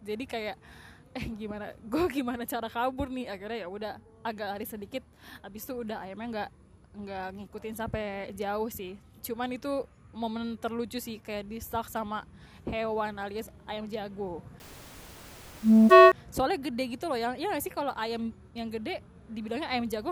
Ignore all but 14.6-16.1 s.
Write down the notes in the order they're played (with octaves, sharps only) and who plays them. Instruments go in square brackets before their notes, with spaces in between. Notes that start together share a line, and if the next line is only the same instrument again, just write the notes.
[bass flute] A3
[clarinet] F#4 [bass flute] E5